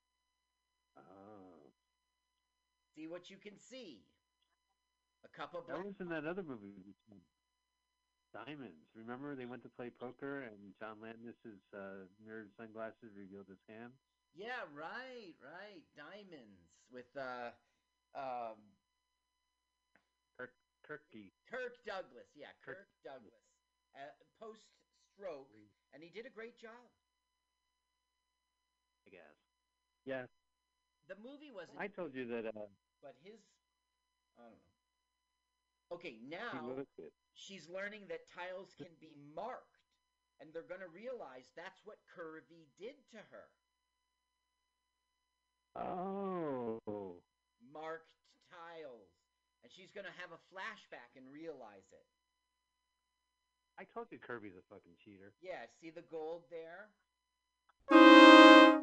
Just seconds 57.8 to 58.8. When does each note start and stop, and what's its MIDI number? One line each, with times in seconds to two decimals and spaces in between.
57.91 58.80 61
57.91 58.80 63
57.91 58.67 64
57.91 58.73 72